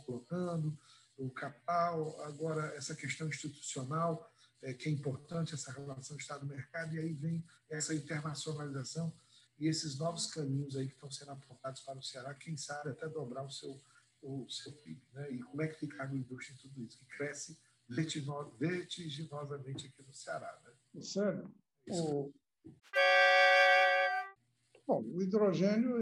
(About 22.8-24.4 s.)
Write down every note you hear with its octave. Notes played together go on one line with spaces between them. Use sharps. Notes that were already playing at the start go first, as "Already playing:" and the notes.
G4 C#5 F#5 G6